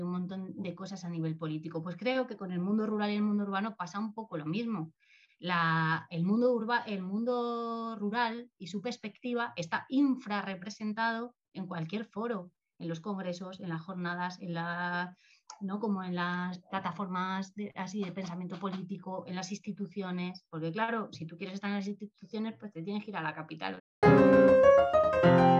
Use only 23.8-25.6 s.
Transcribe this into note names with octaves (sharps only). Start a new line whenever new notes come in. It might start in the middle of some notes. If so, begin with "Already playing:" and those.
C#3 G3 C4 G#4
C5
C5
C5
C#5
F5
D#5
D#5
C5
C3 F3 C4 F5
G5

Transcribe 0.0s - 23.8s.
un montón de cosas a nivel político. Pues creo que con el mundo rural y el mundo urbano pasa un poco lo mismo. el, mundo el mundo rural y su perspectiva está infrarrepresentado en cualquier foro, en los congresos, en las jornadas, en la, ¿no? como en las plataformas de, así de pensamiento político, en las instituciones, porque claro, si tú quieres estar en las instituciones, pues te tienes que ir a la capital o